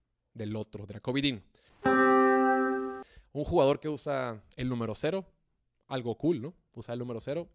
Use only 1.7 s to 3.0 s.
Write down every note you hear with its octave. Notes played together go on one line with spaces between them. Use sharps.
C4 G4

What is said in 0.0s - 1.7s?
del otro, de Dean.